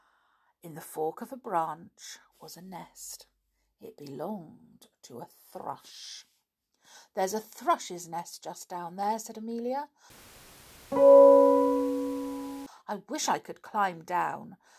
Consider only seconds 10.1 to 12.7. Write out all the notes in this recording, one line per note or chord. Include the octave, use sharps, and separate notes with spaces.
C#4 B4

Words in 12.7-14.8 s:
I wish I could climb down,